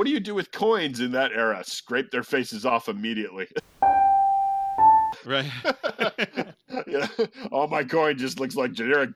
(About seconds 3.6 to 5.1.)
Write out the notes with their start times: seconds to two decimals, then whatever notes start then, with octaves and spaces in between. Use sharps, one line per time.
3.82 G5
4.78 A5